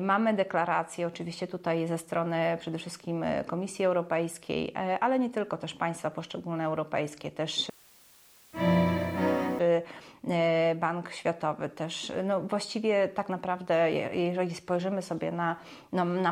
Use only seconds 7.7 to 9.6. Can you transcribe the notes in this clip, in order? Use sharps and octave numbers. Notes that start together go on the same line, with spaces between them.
F#2 B2 F3 D#4 E4 D5
F#3 B3 C#4 D#4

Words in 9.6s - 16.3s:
e, Bank Światowy, też no właściwie tak naprawdę, jeżeli spojrzymy sobie na, no, na